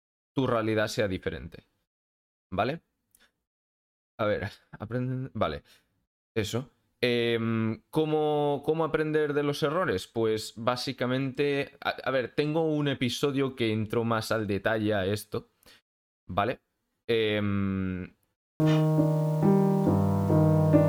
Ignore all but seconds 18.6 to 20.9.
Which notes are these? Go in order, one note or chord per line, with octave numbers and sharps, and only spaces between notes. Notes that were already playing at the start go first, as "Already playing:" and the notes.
Already playing: D#3
D4
G3
G2
D#3
D4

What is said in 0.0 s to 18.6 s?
tu realidad sea diferente. ¿Vale? A ver, aprenden. Vale, eso. Em, ¿cómo, ¿cómo, aprender de los errores? Pues básicamente, a, ver, tengo un episodio que entró más al detalle a esto, ¿vale? Em,